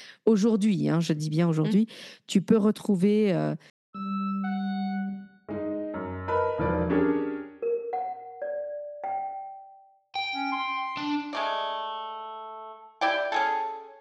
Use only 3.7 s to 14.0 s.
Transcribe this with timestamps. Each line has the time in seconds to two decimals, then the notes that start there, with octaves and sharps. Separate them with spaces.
3.95 G3 E6
4.44 F#5
5.49 G#3 D#4
5.94 F#2
6.28 A#4 B4 D#5 A5 B5
6.58 E1 D#3 F3 B4 D5
6.89 C#4 D4 G4 G#4 A#4 C#5
7.62 A#4
7.93 F#5
8.42 D5
9.04 G5
10.15 G5
10.35 C#4
10.52 C6
10.97 D4
11.33 G#3 A3 D5
13.01 E4 G4 D5 G5
13.32 C#4 G#4 A4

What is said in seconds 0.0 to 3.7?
aujourd'hui, hein, je dis bien aujourd'hui, mmh. tu peux retrouver euh,